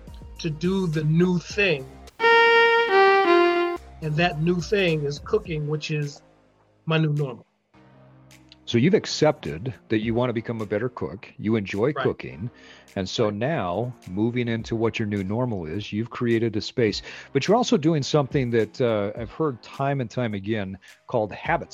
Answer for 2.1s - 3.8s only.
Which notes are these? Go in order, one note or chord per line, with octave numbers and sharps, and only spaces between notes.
A#4
G4
F4